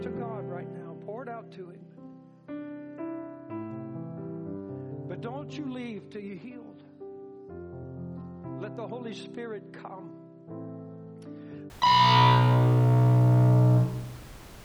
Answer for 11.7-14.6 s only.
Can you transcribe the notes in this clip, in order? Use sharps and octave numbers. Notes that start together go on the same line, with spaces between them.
B1 B5